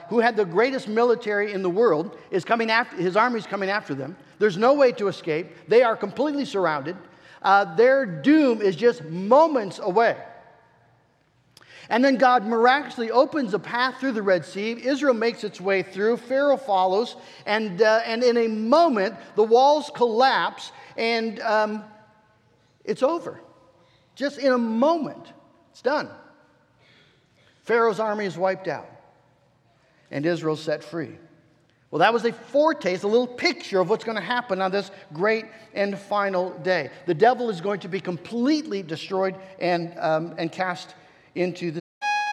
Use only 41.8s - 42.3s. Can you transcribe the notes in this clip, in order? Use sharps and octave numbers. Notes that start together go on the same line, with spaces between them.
G#5